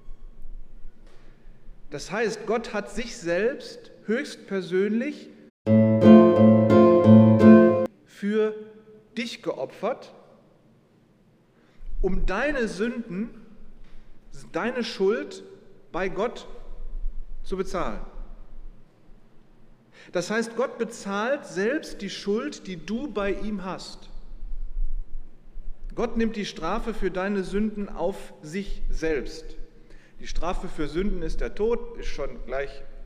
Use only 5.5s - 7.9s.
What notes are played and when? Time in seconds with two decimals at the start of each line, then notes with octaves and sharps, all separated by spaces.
5.67 A2
6.01 F3 A3 F4
6.36 A2
6.70 F3 A3 F4
7.04 A2
7.39 F3 A3 F4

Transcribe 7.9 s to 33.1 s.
für dich geopfert, um deine Sünden, deine Schuld bei Gott zu bezahlen. Das heißt, Gott bezahlt selbst die Schuld, die du bei ihm hast. Gott nimmt die Strafe für deine Sünden auf sich selbst. Die Strafe für Sünden ist der Tod, ist schon gleich